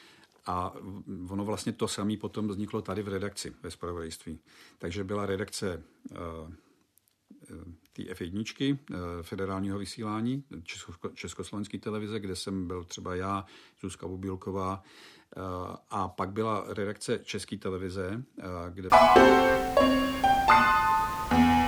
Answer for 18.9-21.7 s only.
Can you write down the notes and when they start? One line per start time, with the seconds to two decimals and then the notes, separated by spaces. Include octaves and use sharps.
18.92 E5 F#5 G#5 B5 C6 D6
19.16 C4 F#4 G4 A4 C5
19.77 C4 C#5
20.24 G5
20.48 A5 C6 D#6 F#6 C7
21.31 E2